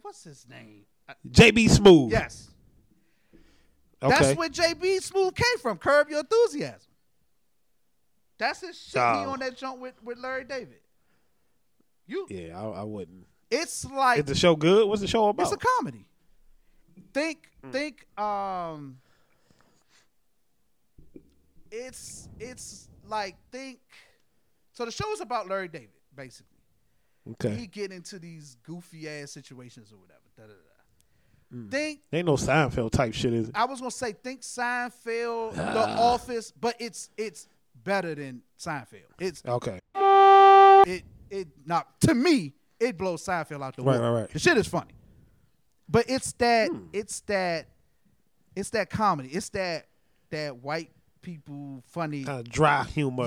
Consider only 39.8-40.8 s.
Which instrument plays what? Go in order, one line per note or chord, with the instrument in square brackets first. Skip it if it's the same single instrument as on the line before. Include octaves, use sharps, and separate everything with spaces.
[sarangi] G4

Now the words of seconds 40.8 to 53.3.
It it not to me it blows Seinfeld out the Right, water. right, right. The shit is funny, but it's that Hmm. it's that it's that comedy. It's that that white people funny. Kind of dry humor.